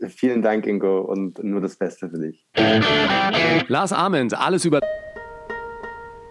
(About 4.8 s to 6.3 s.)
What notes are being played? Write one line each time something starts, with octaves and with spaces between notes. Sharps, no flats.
D#5
A#4
A#4
A#4